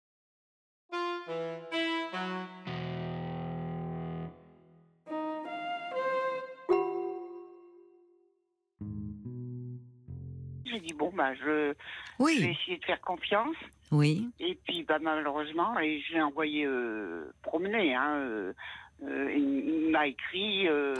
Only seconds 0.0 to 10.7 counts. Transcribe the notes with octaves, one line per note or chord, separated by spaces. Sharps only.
F4
E3
E4
F#3
E2 B2
D#4
F5
C5
F4 G4 F#5 B5
D#1 G#2
B2
F1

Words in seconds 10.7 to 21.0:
J'ai dit bon bah je, je vais Oui. essayer de faire confiance. Oui. Et puis bah malheureusement et je l'ai envoyé euh, promener. Hein, euh, euh, il m'a écrit.